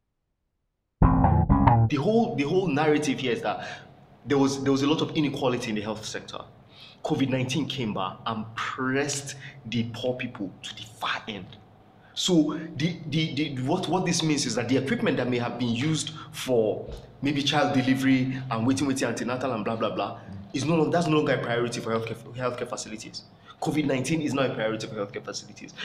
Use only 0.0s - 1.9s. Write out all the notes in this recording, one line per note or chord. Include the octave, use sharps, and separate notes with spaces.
E1 A1 G2 C4
E2 A2 D3 F3
F#1 C2 G#3 C#4
D2 A2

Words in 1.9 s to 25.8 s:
the whole the whole narrative here is that there was there was a lot of inequality in the health sector. COVID nineteen came back and pressed the poor people to the far end. So the, the, the what what this means is that the equipment that may have been used for maybe child delivery and waiting, waiting antenatal and blah blah blah is no longer that's no longer a priority for healthcare healthcare facilities. COVID nineteen is not a priority for healthcare facilities.